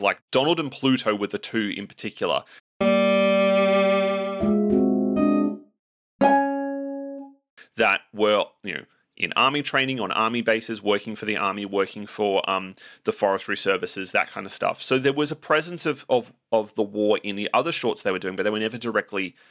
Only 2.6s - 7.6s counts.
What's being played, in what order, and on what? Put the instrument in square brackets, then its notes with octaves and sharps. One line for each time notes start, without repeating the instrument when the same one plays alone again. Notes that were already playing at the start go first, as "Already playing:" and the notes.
[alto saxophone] G3 [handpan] A#3
[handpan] G#3 F4 E5
C4 F#4
[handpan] G#3 D4 [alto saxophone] D#5
[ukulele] C#4 G#5